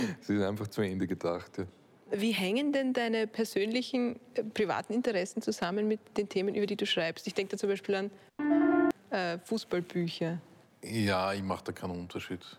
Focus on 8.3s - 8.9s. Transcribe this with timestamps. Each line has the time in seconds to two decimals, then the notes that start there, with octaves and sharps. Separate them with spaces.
8.39 D4
8.50 E4
8.61 F4
8.71 F4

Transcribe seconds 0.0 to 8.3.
es ist einfach zu Ende gedacht. Ja. Wie hängen denn deine persönlichen, äh, privaten Interessen zusammen mit den Themen, über die du schreibst? Ich denke da zum Beispiel an